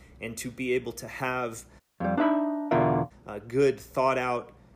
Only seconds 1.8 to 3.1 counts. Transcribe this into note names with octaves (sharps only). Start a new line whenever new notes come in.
F2 G3
D4 D#4 E5 B5
E2 B2 D3 F4 A#4 E5